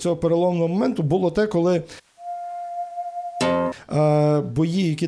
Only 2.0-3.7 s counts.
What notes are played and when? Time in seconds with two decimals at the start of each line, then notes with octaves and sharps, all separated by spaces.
2.18 F5
3.41 F2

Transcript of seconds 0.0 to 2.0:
цього переломного моменту було те, коли